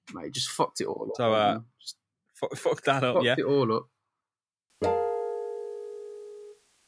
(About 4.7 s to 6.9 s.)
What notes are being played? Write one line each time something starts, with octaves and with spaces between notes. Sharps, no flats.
G#4 A#4 D5 F5 A5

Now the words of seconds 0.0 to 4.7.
Mate, just fucked it all up. So, uh, just Fuck, fuck that up, fucked yeah. it all up.